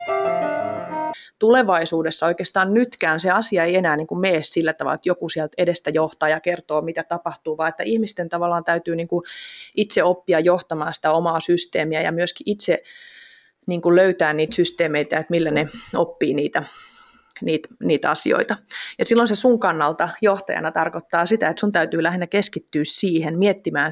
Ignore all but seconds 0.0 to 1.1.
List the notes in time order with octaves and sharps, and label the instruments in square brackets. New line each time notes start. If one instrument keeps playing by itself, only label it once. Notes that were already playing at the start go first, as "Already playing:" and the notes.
Already playing: [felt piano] F5
[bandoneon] G4 [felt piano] E5
[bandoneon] F3 [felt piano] E5
[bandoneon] D4 [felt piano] D#5
[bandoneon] G#2
F3
D#4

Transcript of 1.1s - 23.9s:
tulevaisuudessa oikeastaan nytkään se asia ei enää niin kuin mene sillä tavalla, että joku sieltä edestä johtaa ja kertoo, mitä tapahtuu, vaan että ihmisten tavallaan täytyy niin kuin itse oppia johtamaan sitä omaa systeemiä ja myöskin itse niin kuin löytää niitä systeemeitä, että millä ne oppii niitä niitä, niitä asioita. Ja silloin se sun kannalta johtajana tarkoittaa sitä, että sun täytyy lähinnä keskittyä siihen, miettimään